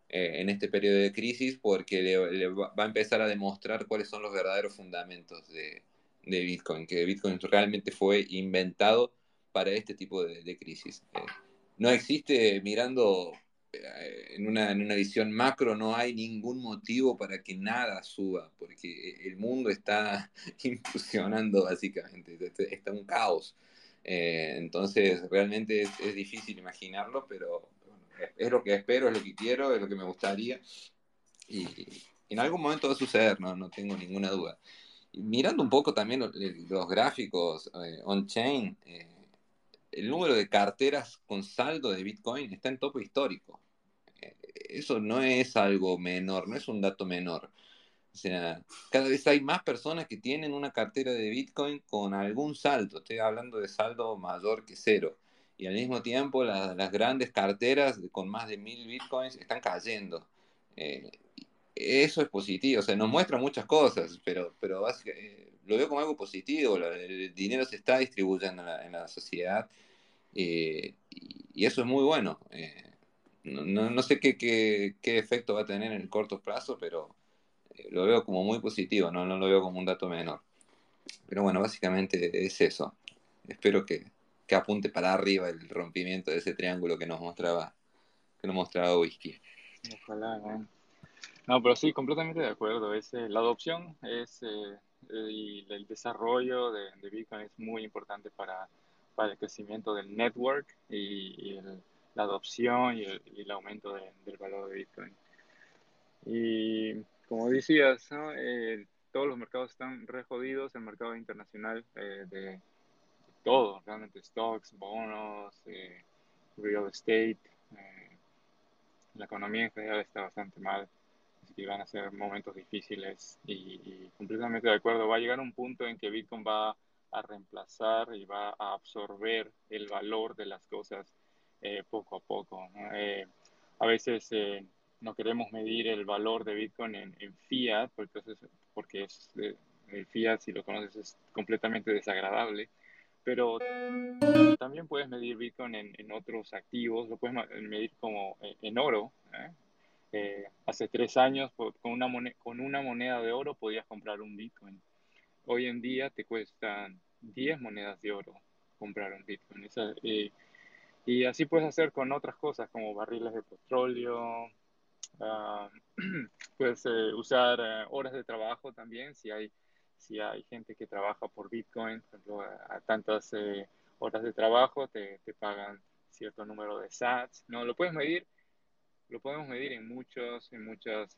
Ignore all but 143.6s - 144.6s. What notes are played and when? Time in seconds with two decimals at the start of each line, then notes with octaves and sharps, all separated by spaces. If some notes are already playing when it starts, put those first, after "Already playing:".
Already playing: B3
144.22 D4
144.35 D#4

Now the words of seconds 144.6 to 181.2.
también puedes medir Bitcoin en, otros activos, lo puedes medir como eh, en oro. ¿Eh? hace tres años, con una, moneda, con una moneda de oro podías comprar un Bitcoin. Hoy en día te cuestan 10 monedas de oro comprar un Bitcoin. y así puedes hacer con otras cosas como barriles de petróleo, Uh, pues usar eh, horas de trabajo también, si hay, si hay gente que trabaja por Bitcoin, por ejemplo, a, tantas eh, horas de trabajo te, te, pagan cierto número de sats, ¿no? Lo puedes medir, lo podemos medir en muchos, en muchas,